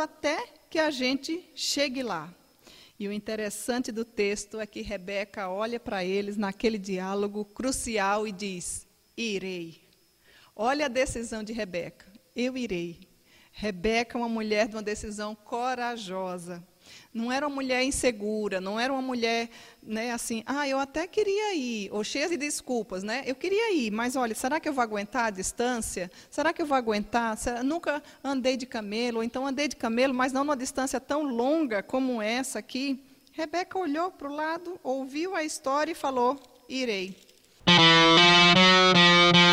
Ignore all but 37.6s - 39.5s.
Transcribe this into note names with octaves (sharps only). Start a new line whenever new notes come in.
F3
E3
F3
F#3
F3
F3